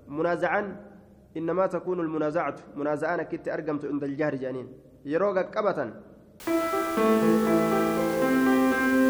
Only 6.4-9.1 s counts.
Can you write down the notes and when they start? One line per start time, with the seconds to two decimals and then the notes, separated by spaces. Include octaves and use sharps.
6.47 E4
6.73 G4
6.97 A3
7.22 E3
7.47 E4
7.71 G4
7.97 C5
8.22 C4
8.46 G4
8.72 C4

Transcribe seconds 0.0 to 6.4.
munaazacaan innamaa takuunu lmunaazacatu munaaza'aan akkitti argamtu inda aljahri jedhaniin yeroo qaqqabatan